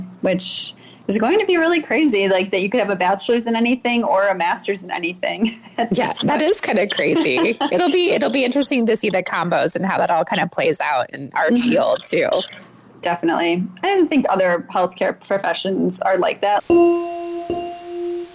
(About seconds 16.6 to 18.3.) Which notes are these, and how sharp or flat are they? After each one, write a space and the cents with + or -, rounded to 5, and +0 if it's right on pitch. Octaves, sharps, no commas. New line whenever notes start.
F4 -30
F4 -5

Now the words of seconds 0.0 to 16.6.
Which is going to be really crazy. Like that you could have a bachelor's in anything or a master's in anything. yeah, that is kind of crazy. it'll be it'll be interesting to see the combos and how that all kind of plays out in our mm-hmm. field too. Definitely. I didn't think other healthcare professions are like that.